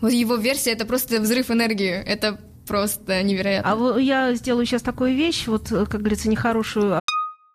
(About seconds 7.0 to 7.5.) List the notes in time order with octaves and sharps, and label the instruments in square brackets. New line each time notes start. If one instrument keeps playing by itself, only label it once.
[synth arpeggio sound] D#6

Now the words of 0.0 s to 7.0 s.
Вот его версия это просто взрыв энергии. Это просто невероятно. А я сделаю сейчас такую вещь, вот, как говорится, нехорошую.